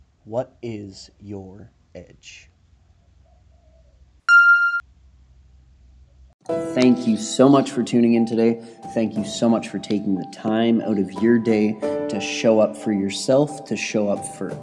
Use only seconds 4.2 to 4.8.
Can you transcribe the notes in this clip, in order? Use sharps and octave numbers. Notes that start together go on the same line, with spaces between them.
F6